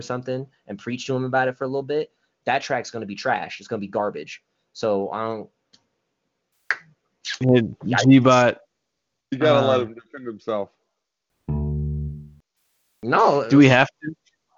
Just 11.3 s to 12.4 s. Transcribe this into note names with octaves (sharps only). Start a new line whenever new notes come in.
D2